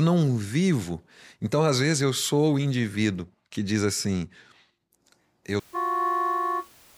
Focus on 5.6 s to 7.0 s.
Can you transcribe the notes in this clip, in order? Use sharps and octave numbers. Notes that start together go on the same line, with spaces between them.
F4 F#4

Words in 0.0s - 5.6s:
não vivo. Então às vezes eu sou o indivíduo que diz assim: eu